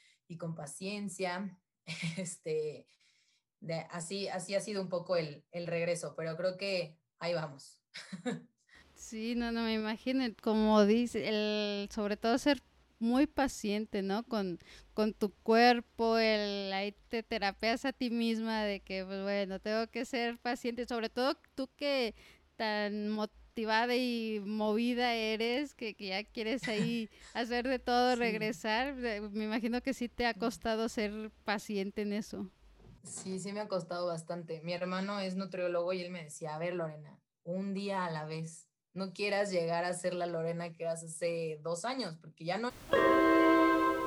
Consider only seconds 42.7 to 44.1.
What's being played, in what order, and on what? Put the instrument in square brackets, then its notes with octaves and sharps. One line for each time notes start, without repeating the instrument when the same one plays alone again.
[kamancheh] E4 [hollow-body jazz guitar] G4 A#4 C#5 [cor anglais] C5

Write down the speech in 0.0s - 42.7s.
y con paciencia, este, así, así ha sido un poco el, el regreso, pero creo que ahí vamos. Sí, no, no me imagino, como dice, el, sobre todo ser muy paciente, ¿no? Con, con tu cuerpo, el, ahí te terapeas a ti misma de que, pues bueno, tengo que ser paciente, sobre todo tú que tan motivada y movida eres que, ya quieres ahí hacer de todo, regresar. Me imagino que sí te ha costado ser paciente en eso. Sí, sí me ha costado bastante. Mi hermano es nutriólogo y él me decía, a ver Lorena, un día a la vez. No quieras llegar a ser la Lorena que eras hace dos años, porque ya no